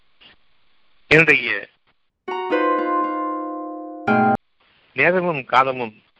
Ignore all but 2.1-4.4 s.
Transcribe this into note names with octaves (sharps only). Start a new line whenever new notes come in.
F#4 A#5
D#4 F4 B4 C5
F4
F4
G#2 B2 A3 G#4 G5 F6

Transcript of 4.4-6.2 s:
நேரமும் காலமும்